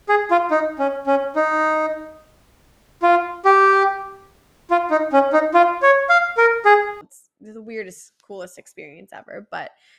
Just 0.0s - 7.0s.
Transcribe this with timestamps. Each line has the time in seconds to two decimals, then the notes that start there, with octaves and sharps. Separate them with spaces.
0.09 G#4
0.31 F4
0.51 D#4
0.79 C#4
1.07 C#4
1.36 D#4
3.03 F4
3.45 G4
4.71 F4
4.91 D#4
5.13 C#4
5.33 D#4
5.54 F4
5.82 C#5
6.09 F5
6.37 A#4
6.65 G#4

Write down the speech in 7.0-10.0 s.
It's the weirdest coolest experience ever but